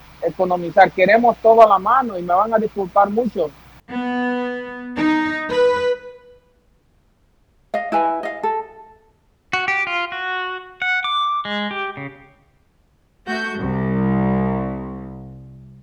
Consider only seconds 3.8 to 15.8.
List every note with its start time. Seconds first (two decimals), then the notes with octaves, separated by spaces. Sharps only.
3.91 B3
4.95 D#4
5.50 B4
7.74 D#5 F5
7.92 E4 B4 G#5
8.23 D#5 F5
8.43 A4
9.53 F#4
9.68 G4
9.87 F4
10.12 F#4
10.82 F#5
11.04 D6
11.45 G#3
11.71 G4
11.97 C#3
13.26 A3 F#4 G6
13.57 C2